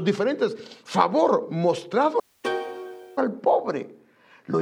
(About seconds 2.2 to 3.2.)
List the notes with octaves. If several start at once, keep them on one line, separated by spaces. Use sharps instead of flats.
F#4 A#4 D#5 F#5 G5